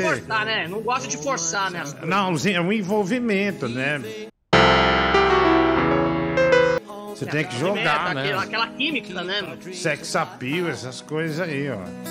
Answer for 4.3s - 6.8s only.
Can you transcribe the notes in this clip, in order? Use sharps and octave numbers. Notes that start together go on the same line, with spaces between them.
C2 C3 F3 A4
G4
F#4
E4
E2 C#3 E3
C#5
C#5
C5
B4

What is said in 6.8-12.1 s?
Você tem que jogar, né? Aquela, aquela química, né? Sex appeal, essas coisas aí, ó.